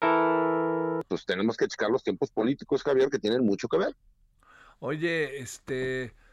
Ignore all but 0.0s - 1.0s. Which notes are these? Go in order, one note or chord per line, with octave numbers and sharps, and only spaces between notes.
E3 E4 A4 A#4